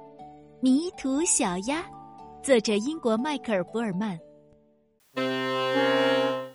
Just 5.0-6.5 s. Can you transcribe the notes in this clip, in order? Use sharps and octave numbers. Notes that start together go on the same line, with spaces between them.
C3 C4
C#4 A#4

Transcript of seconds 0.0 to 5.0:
《迷途小鸭》，作者英国迈克尔·福尔曼。